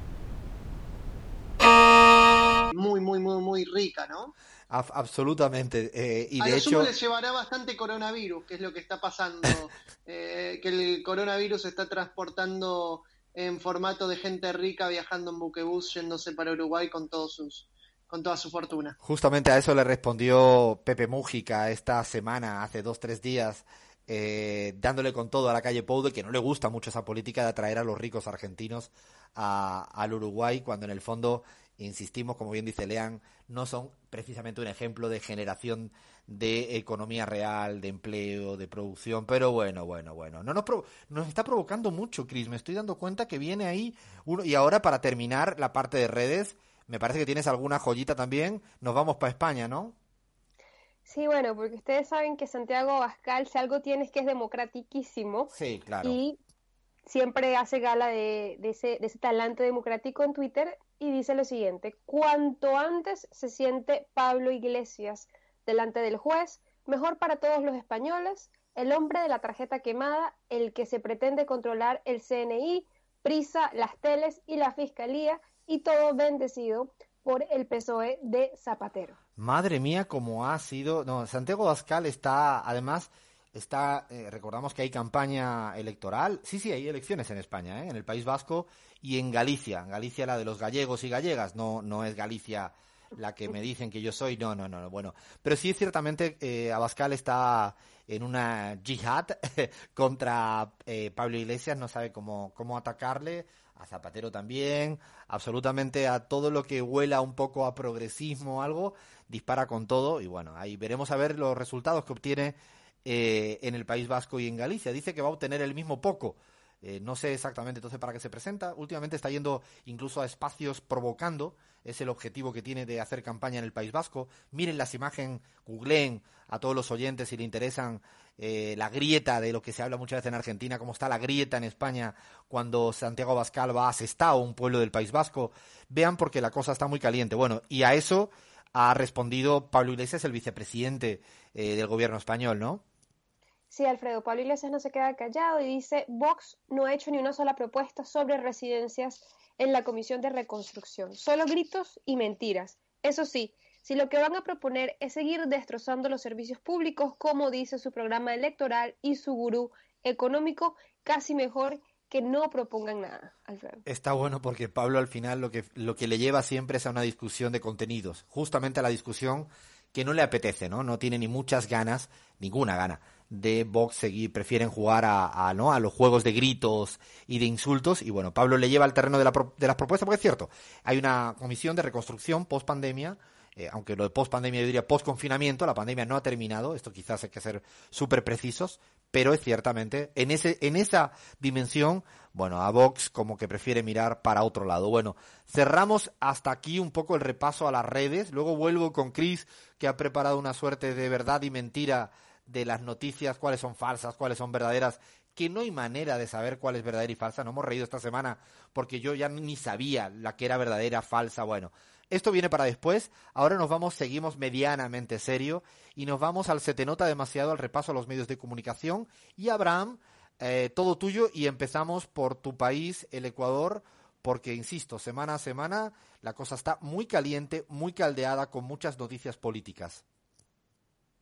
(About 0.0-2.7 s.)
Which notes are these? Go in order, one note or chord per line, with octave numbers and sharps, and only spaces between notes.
A#3 D#5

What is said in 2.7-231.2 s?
muy, muy, muy, muy rica, ¿no? absolutamente. Eh, y a de hecho... le llevará bastante coronavirus, que es lo que está pasando, eh, que el coronavirus se está transportando en formato de gente rica viajando en buquebús yéndose para Uruguay con todos sus con toda su fortuna. Justamente a eso le respondió Pepe Mújica esta semana, hace dos, tres días, eh, dándole con todo a la calle Pou de que no le gusta mucho esa política de atraer a los ricos argentinos al Uruguay, cuando en el fondo, insistimos, como bien dice Lean, no son precisamente un ejemplo de generación de economía real, de empleo, de producción, pero bueno, bueno, bueno, no nos, nos está provocando mucho, Cris, me estoy dando cuenta que viene ahí uno, y ahora para terminar la parte de redes, me parece que tienes alguna joyita también, nos vamos para España, ¿no? Sí, bueno, porque ustedes saben que Santiago Abascal, si algo tiene es que es democratiquísimo. Sí, claro. Y siempre hace gala de, ese, de ese talante democrático en Twitter y dice lo siguiente, cuanto antes se siente Pablo Iglesias delante del juez, mejor para todos los españoles, el hombre de la tarjeta quemada, el que se pretende controlar el CNI, Prisa, las teles y la Fiscalía, y todo bendecido por el PSOE de Zapatero. Madre mía, cómo ha sido. No, Santiago Bascal está, además, está, eh, recordamos que hay campaña electoral. Sí, sí, hay elecciones en España, ¿eh? en el País Vasco y en Galicia. Galicia la de los gallegos y gallegas, no, no es Galicia la que me dicen que yo soy, no, no, no, bueno. Pero sí, ciertamente, eh, Abascal está en una jihad contra eh, Pablo Iglesias, no sabe cómo, cómo atacarle, a Zapatero también, absolutamente a todo lo que huela un poco a progresismo o algo, dispara con todo y bueno, ahí veremos a ver los resultados que obtiene eh, en el País Vasco y en Galicia. Dice que va a obtener el mismo poco eh, no sé exactamente entonces para qué se presenta. Últimamente está yendo incluso a espacios provocando. Es el objetivo que tiene de hacer campaña en el País Vasco. Miren las imágenes, googleen a todos los oyentes si le interesan eh, la grieta de lo que se habla muchas veces en Argentina, cómo está la grieta en España cuando Santiago Bascal va a Sestao, un pueblo del País Vasco. Vean porque la cosa está muy caliente. Bueno, y a eso ha respondido Pablo Iglesias, el vicepresidente eh, del gobierno español, ¿no? Sí, Alfredo, Pablo Iglesias no se queda callado y dice, Vox no ha hecho ni una sola propuesta sobre residencias en la Comisión de Reconstrucción, solo gritos y mentiras. Eso sí, si lo que van a proponer es seguir destrozando los servicios públicos, como dice su programa electoral y su gurú económico, casi mejor que no propongan nada, Alfredo. Está bueno porque Pablo al final lo que, lo que le lleva siempre es a una discusión de contenidos, justamente a la discusión que no le apetece, ¿no? No tiene ni muchas ganas, ninguna gana, de Vox seguir, prefieren jugar a, ¿no? a los juegos de gritos y de insultos. Y bueno, Pablo le lleva al terreno de, la, de las propuestas, porque es cierto, hay una comisión de reconstrucción post pandemia eh, aunque lo de post pandemia yo diría post confinamiento, la pandemia no ha terminado, esto quizás hay que ser súper precisos, pero es ciertamente en ese en esa dimensión, bueno, a Vox como que prefiere mirar para otro lado. Bueno, cerramos hasta aquí un poco el repaso a las redes, luego vuelvo con Chris que ha preparado una suerte de verdad y mentira de las noticias, cuáles son falsas, cuáles son verdaderas, que no hay manera de saber cuál es verdadera y falsa. No hemos reído esta semana porque yo ya ni sabía la que era verdadera, falsa. Bueno, esto viene para después. Ahora nos vamos, seguimos medianamente serio y nos vamos al se te nota demasiado al repaso a los medios de comunicación. Y Abraham, eh, todo tuyo y empezamos por tu país, el Ecuador. Porque, insisto, semana a semana la cosa está muy caliente, muy caldeada, con muchas noticias políticas.